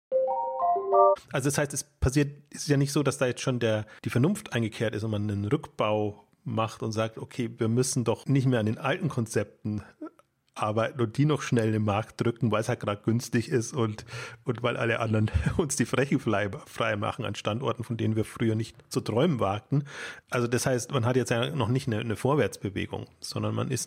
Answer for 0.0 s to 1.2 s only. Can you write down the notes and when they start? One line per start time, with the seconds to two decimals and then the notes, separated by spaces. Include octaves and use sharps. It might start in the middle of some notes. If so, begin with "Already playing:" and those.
0.12 C5
0.27 G5 A#5
0.43 C5
0.59 F5 C6
0.76 G4
0.92 D5 F5 A#5 D6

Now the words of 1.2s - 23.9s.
Also das heißt, es passiert, es ist ja nicht so, dass da jetzt schon der, die Vernunft eingekehrt ist und man einen Rückbau macht und sagt, okay, wir müssen doch nicht mehr an den alten Konzepten arbeiten und die noch schnell in den Markt drücken, weil es halt gerade günstig ist und, und weil alle anderen uns die Fläche frei, machen an Standorten, von denen wir früher nicht zu träumen wagten. Also das heißt, man hat jetzt ja noch nicht eine, eine Vorwärtsbewegung, sondern man ist